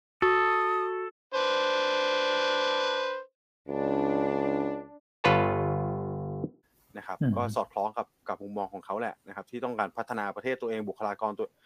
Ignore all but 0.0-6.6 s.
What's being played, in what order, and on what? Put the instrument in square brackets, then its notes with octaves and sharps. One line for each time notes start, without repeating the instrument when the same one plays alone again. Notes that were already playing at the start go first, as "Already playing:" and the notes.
[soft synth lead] F#4 [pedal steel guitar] A4 [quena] D#6
[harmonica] D4 B4 C5
[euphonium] C#2 [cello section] D4
[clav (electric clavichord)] G1 F4 B4 C#5 A5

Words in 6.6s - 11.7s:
นะครับอืมก็สอดคล้องกับกับมุมมองของเขาแหละนะครับ ที่ต้องการพัฒนาประเทศตัวเองบุคลากรตัว